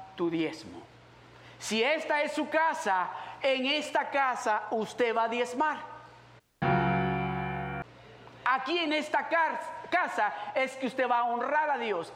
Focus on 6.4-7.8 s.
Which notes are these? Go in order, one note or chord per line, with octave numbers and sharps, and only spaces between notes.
C#2 C#3 F#3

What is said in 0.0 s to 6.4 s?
tu diezmo. Si esta es su casa, en esta casa usted va a diezmar.